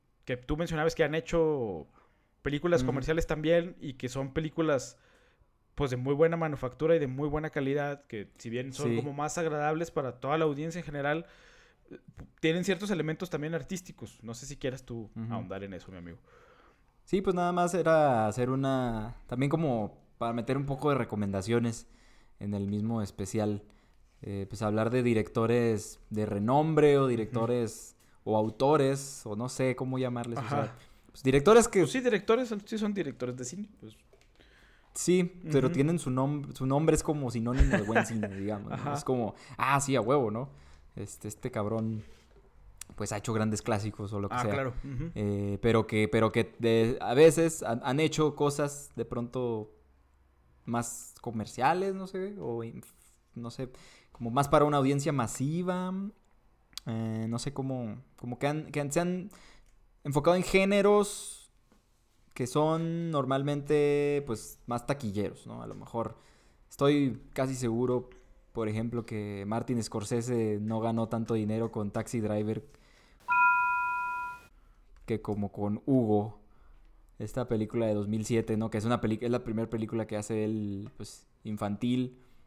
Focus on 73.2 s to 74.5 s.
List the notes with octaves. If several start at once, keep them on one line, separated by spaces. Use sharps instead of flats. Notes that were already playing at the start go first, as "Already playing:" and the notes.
B5 F6 D#7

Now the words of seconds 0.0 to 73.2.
que tú mencionabas que han hecho películas comerciales también y que son películas pues de muy buena manufactura y de muy buena calidad, que si bien son como más agradables para toda la audiencia en general, tienen ciertos elementos también artísticos. No sé si quieras tú ahondar en eso, mi amigo. Sí, pues nada más era hacer una, también como para meter un poco de recomendaciones en el mismo especial. Eh, pues hablar de directores de renombre o directores o autores o no sé cómo llamarles. pues directores que... Pues sí, directores, sí son directores de cine. Pues. Sí, pero tienen su nombre, su nombre es como sinónimo de buen cine, digamos. Es como, ah, sí, a huevo, ¿no? Este, este cabrón pues ha hecho grandes clásicos o lo que ah, sea. claro. Eh, pero que, pero que a veces han, han, hecho cosas de pronto más comerciales, no sé, o no sé, como más para una audiencia masiva. Eh, no sé cómo, como que, han, que se han enfocado en géneros que son normalmente pues más taquilleros, ¿no? A lo mejor estoy casi seguro, por ejemplo, que Martin Scorsese no ganó tanto dinero con Taxi Driver